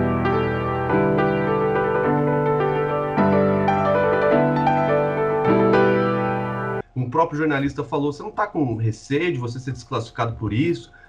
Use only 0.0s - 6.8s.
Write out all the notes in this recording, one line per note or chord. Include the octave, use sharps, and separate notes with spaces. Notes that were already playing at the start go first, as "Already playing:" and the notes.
Already playing: E2 B2 G3 E4 G4
G4
A4
D3 G3 E4 G4 B4
G4 B4
A4
A4
G4 B4
A4
G4 B4
D3 B3 D4 A4
A4
B4
A4
A4
G4
A4
A4 D5
G2 D3 G3 B4 E5
A4 D5
G5
E5
D5
B4
A4
G4 B4
A4 D5
D3 B3 E4 B4 E5
A5
G5
E5
A4 D5
A4
A4
B2 G3 E4 A4
A4
G4 B4